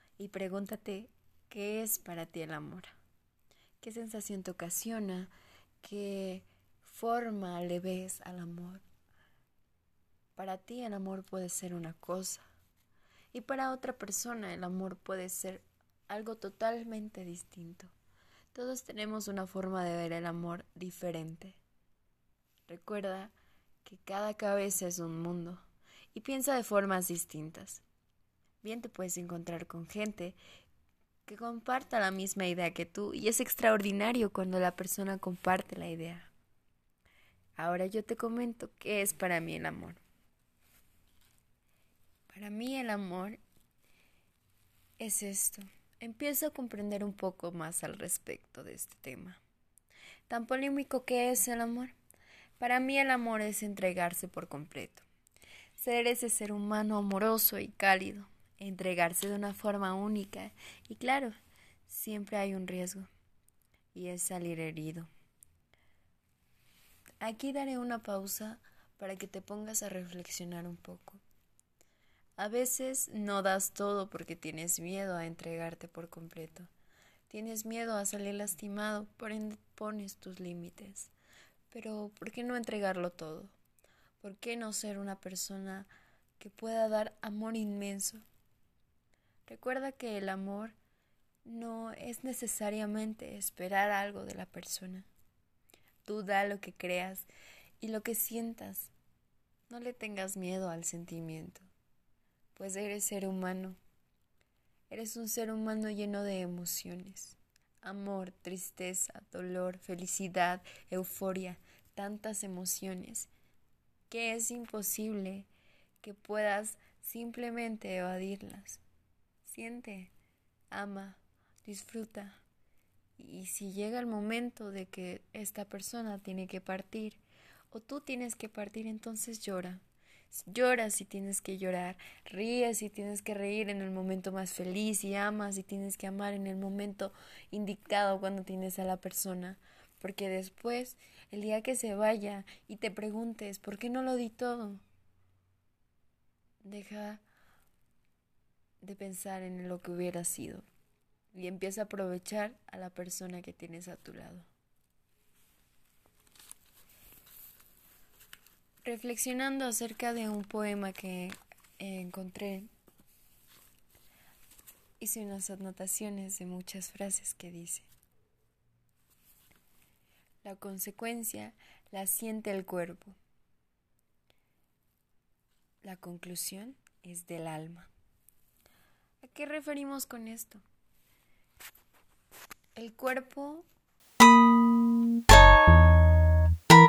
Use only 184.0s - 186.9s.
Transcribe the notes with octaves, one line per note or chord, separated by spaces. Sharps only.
A#3 B5 D#6
F#1 D#4 C#5 A5
E2
E3 A#4 B5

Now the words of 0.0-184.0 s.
y pregúntate, ¿qué es para ti el amor? ¿Qué sensación te ocasiona? ¿Qué forma le ves al amor? Para ti el amor puede ser una cosa y para otra persona el amor puede ser algo totalmente distinto. Todos tenemos una forma de ver el amor diferente. Recuerda que cada cabeza es un mundo y piensa de formas distintas. Bien te puedes encontrar con gente que comparta la misma idea que tú y es extraordinario cuando la persona comparte la idea. Ahora yo te comento qué es para mí el amor. Para mí el amor es esto empiezo a comprender un poco más al respecto de este tema. Tan polémico que es el amor. Para mí el amor es entregarse por completo. Ser ese ser humano amoroso y cálido, entregarse de una forma única y claro, siempre hay un riesgo y es salir herido. Aquí daré una pausa para que te pongas a reflexionar un poco. A veces no das todo porque tienes miedo a entregarte por completo. Tienes miedo a salir lastimado, por ende pones tus límites. Pero, ¿por qué no entregarlo todo? ¿Por qué no ser una persona que pueda dar amor inmenso? Recuerda que el amor no es necesariamente esperar algo de la persona. Tú da lo que creas y lo que sientas. No le tengas miedo al sentimiento pues eres ser humano. Eres un ser humano lleno de emociones. Amor, tristeza, dolor, felicidad, euforia, tantas emociones, que es imposible que puedas simplemente evadirlas. Siente, ama, disfruta. Y si llega el momento de que esta persona tiene que partir, o tú tienes que partir, entonces llora Lloras si tienes que llorar, ríes si tienes que reír en el momento más feliz y amas si tienes que amar en el momento indicado cuando tienes a la persona. Porque después, el día que se vaya y te preguntes, ¿por qué no lo di todo? Deja de pensar en lo que hubiera sido y empieza a aprovechar a la persona que tienes a tu lado. Reflexionando acerca de un poema que encontré, hice unas anotaciones de muchas frases que dice, la consecuencia la siente el cuerpo, la conclusión es del alma. ¿A qué referimos con esto? El cuerpo